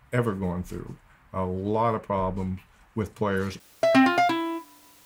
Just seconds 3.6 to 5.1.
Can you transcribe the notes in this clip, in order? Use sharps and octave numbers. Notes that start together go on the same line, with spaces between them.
E5
C4
F4
F5
E4